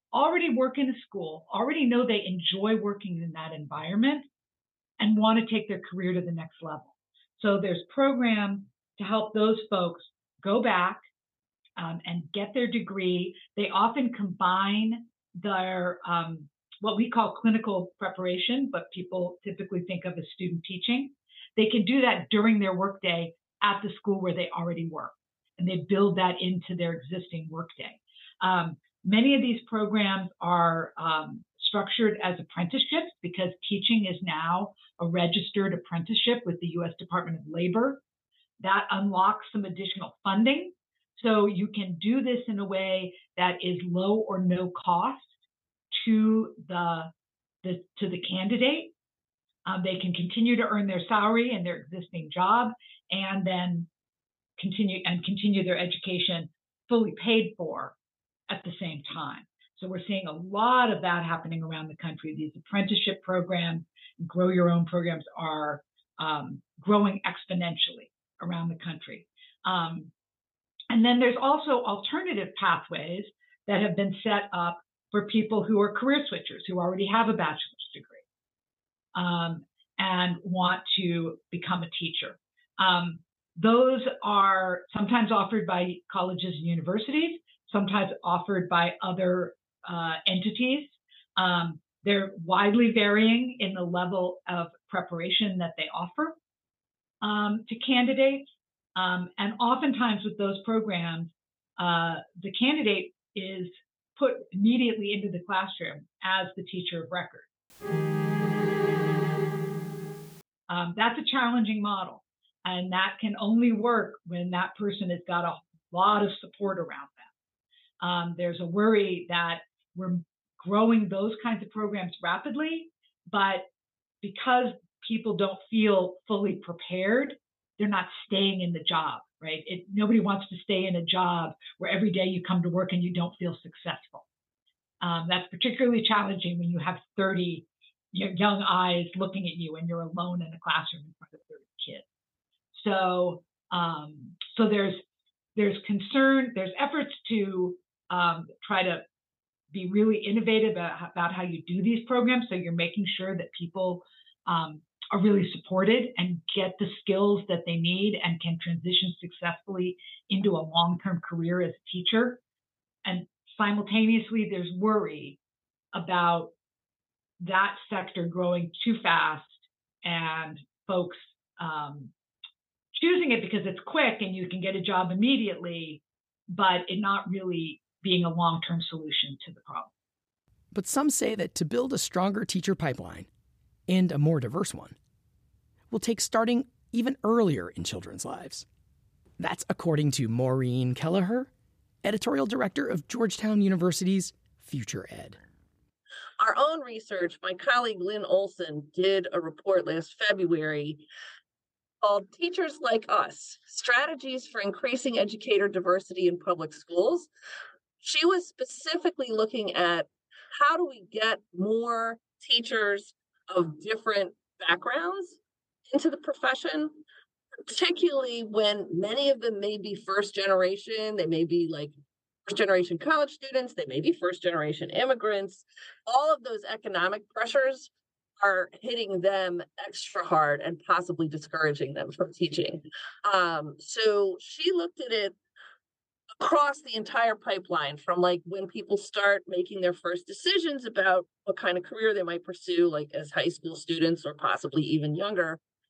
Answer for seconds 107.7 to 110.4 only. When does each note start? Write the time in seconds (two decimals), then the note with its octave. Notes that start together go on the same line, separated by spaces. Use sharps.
107.82 D#3 F3 G#3 G4 G#4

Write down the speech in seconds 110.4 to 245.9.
Um, that's a challenging model. And that can only work when that person has got a lot of support around them. Um, there's a worry that we're growing those kinds of programs rapidly, but because people don't feel fully prepared, they're not staying in the job, right? It, nobody wants to stay in a job where every day you come to work and you don't feel successful. Um, that's particularly challenging when you have 30 young eyes looking at you and you're alone in a classroom in front of 30 kids. So, um, so there's there's concern, there's efforts to um, try to be really innovative about, how you do these programs. So you're making sure that people um, are really supported and get the skills that they need and can transition successfully into a long-term career as a teacher. And simultaneously, there's worry about that sector growing too fast and folks um, choosing it because it's quick and you can get a job immediately, but it not really being a long term solution to the problem. But some say that to build a stronger teacher pipeline and a more diverse one will take starting even earlier in children's lives. That's according to Maureen Kelleher, editorial director of Georgetown University's Future Ed. Our own research, my colleague Lynn Olson did a report last February called Teachers Like Us Strategies for Increasing Educator Diversity in Public Schools. She was specifically looking at how do we get more teachers of different backgrounds into the profession, particularly when many of them may be first generation, they may be like first generation college students, they may be first generation immigrants. All of those economic pressures are hitting them extra hard and possibly discouraging them from teaching. Um, so she looked at it across the entire pipeline from like when people start making their first decisions about what kind of career they might pursue, like as high school students or possibly even younger,